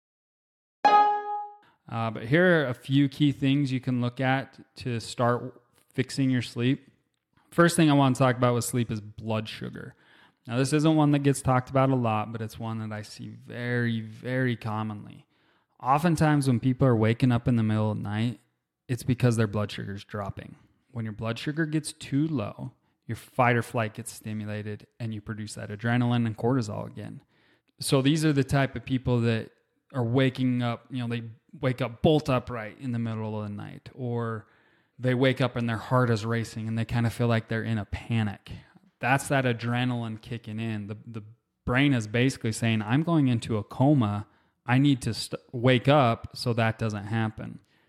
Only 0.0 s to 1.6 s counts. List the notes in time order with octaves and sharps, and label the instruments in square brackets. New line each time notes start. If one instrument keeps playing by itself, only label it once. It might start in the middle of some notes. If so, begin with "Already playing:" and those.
[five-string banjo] G#4 G#5